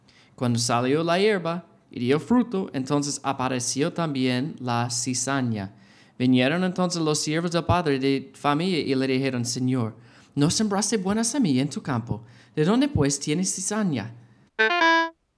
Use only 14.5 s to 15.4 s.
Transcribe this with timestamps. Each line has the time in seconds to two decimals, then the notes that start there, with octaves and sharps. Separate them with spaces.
14.59 A3
14.70 F4
14.81 E4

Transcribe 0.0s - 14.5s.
Cuando salió la hierba y dio fruto, entonces apareció también la cizaña. Vinieron entonces los siervos del padre de familia y le dijeron, Señor, ¿no sembraste buena semilla en tu campo? ¿De dónde pues tienes cizaña?